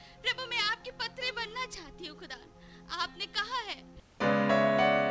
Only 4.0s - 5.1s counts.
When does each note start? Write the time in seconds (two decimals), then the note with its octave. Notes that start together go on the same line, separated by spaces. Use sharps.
4.20 C#3 G#3 B3 B4 D5
4.49 C#5 E5
4.78 D5 F#5